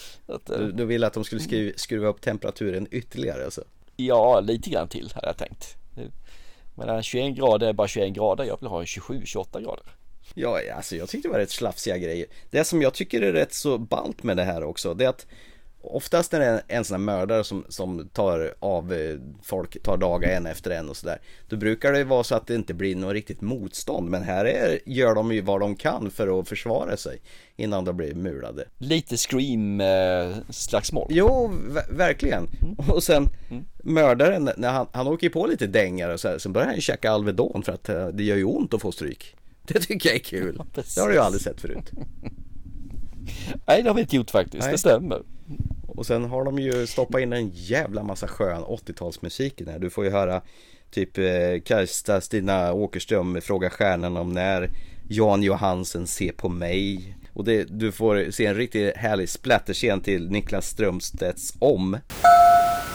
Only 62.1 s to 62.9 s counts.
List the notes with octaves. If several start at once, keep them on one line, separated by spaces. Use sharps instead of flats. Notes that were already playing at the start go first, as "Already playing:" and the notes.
F5 E6 F#6